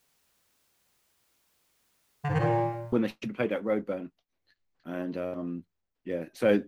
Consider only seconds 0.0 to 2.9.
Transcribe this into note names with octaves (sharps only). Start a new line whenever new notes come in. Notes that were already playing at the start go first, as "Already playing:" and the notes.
D3
G#2
D#3
A#2